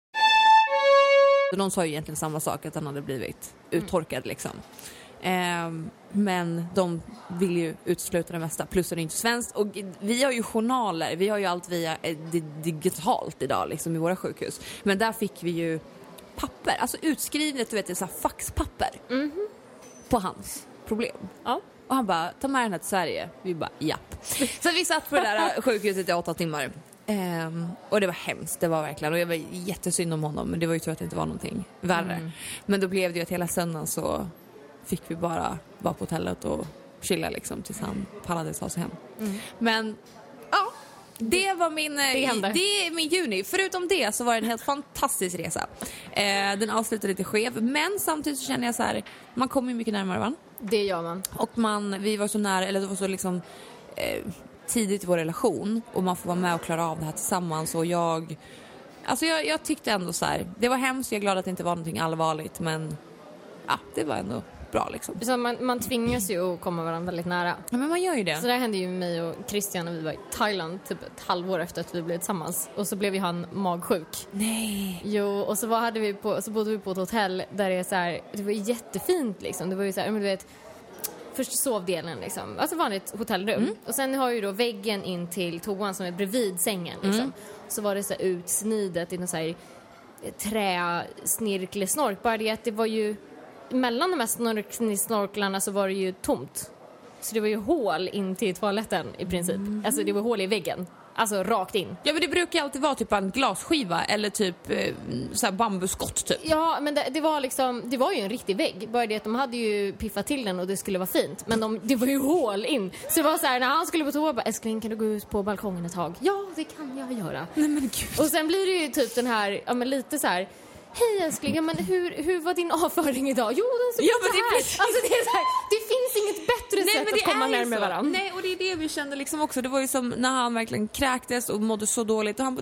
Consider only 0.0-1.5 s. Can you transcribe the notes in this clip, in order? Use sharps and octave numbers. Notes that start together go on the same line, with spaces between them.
A5
C#5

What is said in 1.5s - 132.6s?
Och de sa ju egentligen samma sak, att han hade blivit uttorkad liksom. Ehm, men de vill ju utesluta det mesta, plus att det är inte svenskt. Och vi har ju journaler, vi har ju allt via eh, di- digitalt idag liksom i våra sjukhus. Men där fick vi ju papper, alltså utskrivet, du vet, så här faxpapper. På hans problem. Ja. Och han bara, ta med den här till Sverige. Vi bara, japp. Så vi satt på det där sjukhuset i åtta timmar. Ehm, och det var hemskt, det var verkligen. Och jag var jättesynd om honom, men det var ju tur att det inte var någonting värre. Men då blev det ju att hela söndagen så fick vi bara vara på hotellet och chilla liksom tills han pallade ta sig hem. Men ja, det var min, Det det är min juni. Förutom det så var det en helt fantastisk resa. Eh, den avslutade lite skev, men samtidigt så känner jag så här, man kommer ju mycket närmare varandra. Det gör man. Och man, vi var så nära, eller det var så liksom eh, tidigt i vår relation och man får vara med och klara av det här tillsammans och jag Alltså jag, jag tyckte ändå så här, det var hemskt, jag är glad att det inte var någonting allvarligt men ja, det var ändå bra liksom. Så man, man tvingas ju att komma varandra väldigt nära. Ja, men man gör ju Så det. det här hände ju med mig och Christian när vi var i Thailand typ ett halvår efter att vi blev tillsammans. Och så blev ju han magsjuk. Nej. Jo, och så, var, hade vi på, så bodde vi på ett hotell där det är så här, det var jättefint liksom. Det var ju så här, men du vet, först sovdelen liksom, alltså vanligt hotellrum. Och sen har ju då väggen in till toan som är bredvid sängen liksom. Så var det så här utsnidet i någon så här eh, träsnirklesnork. Bara det att det var ju, mellan de här snork- snorklarna så var det ju tomt. Så det var ju hål in till toaletten i princip. Alltså det var hål i väggen. Alltså rakt in. Ja men det brukar ju alltid vara typ en glasskiva eller typ eh, så här bambuskott typ. Ja, men det, det var liksom, det var ju en riktig vägg. Bara det att de hade ju piffat till den och det skulle vara fint. Men de, det var ju hål in. Så det var så här, när han skulle på toa, bara älskling kan du gå ut på balkongen ett tag? Ja, det kan jag göra. Nej men gud. Och sen blir det ju typ den här, ja men lite så här. Hej älskling, men hur, hur var din avföring idag? Jo, den såg Ja, ut så det här. Alltså det är så här, det finns inget bättre sätt att komma närmare varandra. Nej, och det är det vi kände liksom också. Det var ju som när han verkligen kräktes och mådde så dåligt och han bara